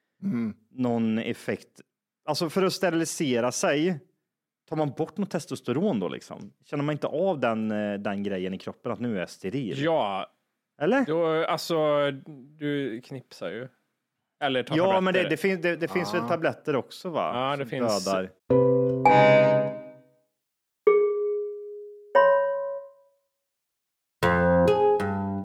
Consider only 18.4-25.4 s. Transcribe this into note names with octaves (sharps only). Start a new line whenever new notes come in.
C3 B4
C#3 G#3 D#4 B4 G#5
G#4
C#5 E5 B5 C6
F2
G#4
G2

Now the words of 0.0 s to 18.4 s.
Mm. någon effekt. Alltså för att sterilisera sig, tar man bort något testosteron då liksom? Känner man inte av den, eh, den grejen i kroppen att nu är jag steril? Ja, Eller? då, alltså du knipsar ju. Eller tar Ja, men det, det, finns, det, det finns väl tabletter också va? Ja, det finns, Dödar.